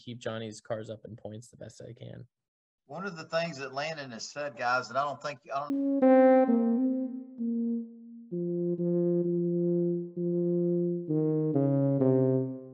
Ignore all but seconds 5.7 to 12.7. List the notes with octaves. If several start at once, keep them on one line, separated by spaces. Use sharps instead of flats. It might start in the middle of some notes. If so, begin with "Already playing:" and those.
Already playing: C#4
C4
A#3
C4
A#3
F3
F3
F3
F3
D#3
C#3
C3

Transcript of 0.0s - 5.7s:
keep Johnny's cars up in points the best I can. One of the things that Landon has said, guys, and I don't think I don't